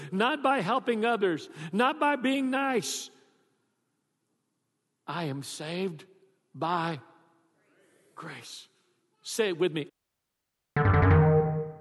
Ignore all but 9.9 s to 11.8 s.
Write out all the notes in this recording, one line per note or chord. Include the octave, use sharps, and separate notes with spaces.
D3
G2
D3
F#2
D#3